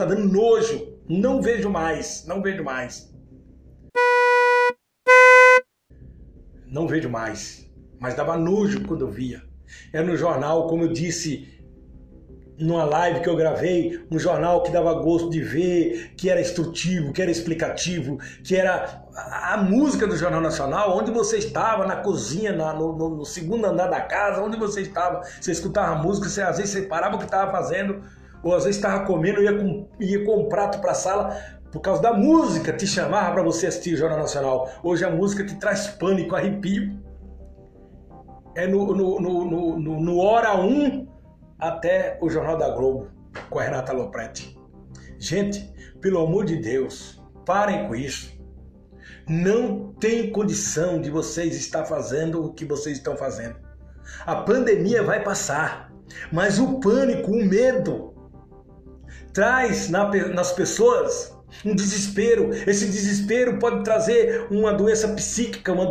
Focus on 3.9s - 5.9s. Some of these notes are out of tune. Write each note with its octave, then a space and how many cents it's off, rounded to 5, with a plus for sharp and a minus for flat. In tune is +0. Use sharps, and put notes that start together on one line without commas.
B4 -15
B4 +45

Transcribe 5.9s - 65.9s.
Não vejo mais. Mas dava nojo quando eu via. É no jornal, como eu disse numa live que eu gravei, um jornal que dava gosto de ver, que era instrutivo, que era explicativo, que era a, música do Jornal Nacional, onde você estava, na cozinha, na, no, no, no, segundo andar da casa, onde você estava, você escutava a música, você, às vezes você parava o que estava fazendo, ou às vezes estava comendo ia com, ia com um prato para a sala, por causa da música te chamava para você assistir o Jornal Nacional. Hoje a música te traz pânico, arrepio. É no, no, no, no, no Hora 1 até o Jornal da Globo com a Renata Lopretti. Gente, pelo amor de Deus, parem com isso. Não tem condição de vocês estar fazendo o que vocês estão fazendo. A pandemia vai passar, mas o pânico, o medo, traz nas pessoas um desespero. Esse desespero pode trazer uma doença psíquica, uma